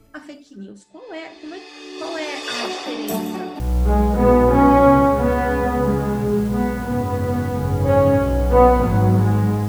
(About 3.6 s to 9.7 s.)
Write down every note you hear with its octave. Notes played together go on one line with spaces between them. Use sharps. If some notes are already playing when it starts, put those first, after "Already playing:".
Already playing: B1 B2
G#3
B1 B2 B3
C#4
C#2 C#3
B3
C#2 C#3
G#3
B1 B2
B3
G#1 F#2 C#3 B3
G#1 F#2 C#3
C#4
B1 B2
B3
G#1 G#2 F#3
G#3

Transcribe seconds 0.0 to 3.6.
a fake news. Qual é, como é, qual é a diferença?